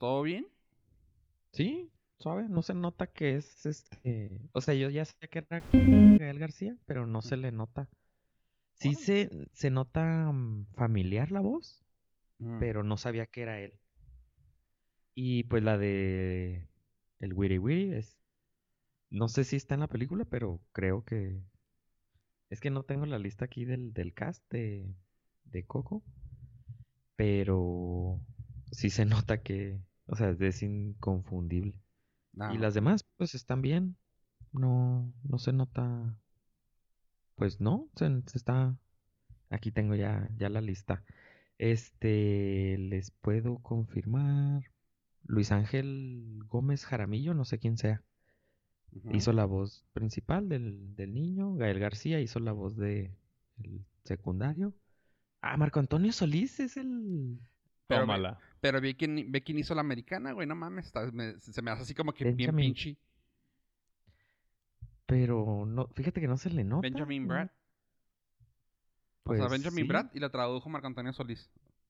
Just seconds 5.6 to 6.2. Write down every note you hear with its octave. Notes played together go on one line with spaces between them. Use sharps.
F#2 C4
G#3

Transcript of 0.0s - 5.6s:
¿Todo bien? Sí, suave, no se nota que es este, o sea, yo ya sé que era